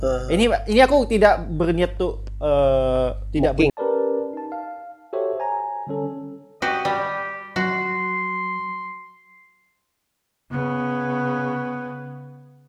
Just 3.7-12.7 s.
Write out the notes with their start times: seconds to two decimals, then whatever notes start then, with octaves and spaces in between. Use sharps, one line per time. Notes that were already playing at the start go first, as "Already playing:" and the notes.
3.77 C#4 G4 A#4 B4 D5 A5
4.33 D#4 A5
4.52 F5
5.13 F#4 G4 A4 C5 C#5 E5
5.40 G#5 A#5
5.87 D3 G3 C#4 A4
6.62 F#4 G4 D#5
6.85 G3 G4
7.56 F#3 F#4 C6
10.51 C#3 B3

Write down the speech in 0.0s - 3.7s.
Hmm. ini ini aku tidak berniat tuh eh, tidak Mocking.